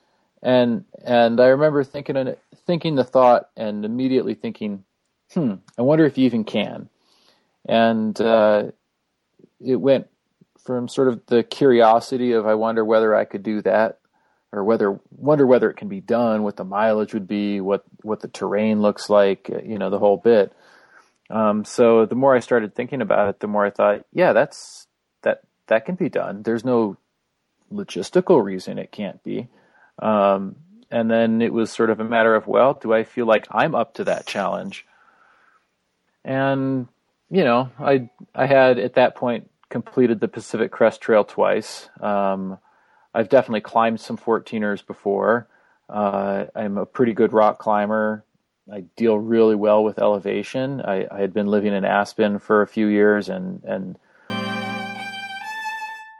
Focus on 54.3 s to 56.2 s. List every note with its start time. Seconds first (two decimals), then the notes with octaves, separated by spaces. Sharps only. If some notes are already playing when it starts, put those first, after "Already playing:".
Already playing: A2 G3 C4 G5
54.97 G5
55.43 A5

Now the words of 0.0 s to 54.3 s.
And and I remember thinking thinking the thought and immediately thinking, hmm, I wonder if you even can. And uh, it went from sort of the curiosity of I wonder whether I could do that or whether wonder whether it can be done, what the mileage would be, what what the terrain looks like, you know, the whole bit. Um, so the more I started thinking about it, the more I thought, yeah, that's that that can be done. There's no logistical reason it can't be. Um, and then it was sort of a matter of, well, do I feel like I'm up to that challenge? And you know, I I had at that point completed the Pacific Crest Trail twice. Um, I've definitely climbed some 14ers before. Uh, I'm a pretty good rock climber. I deal really well with elevation. I, I, had been living in Aspen for a few years and, and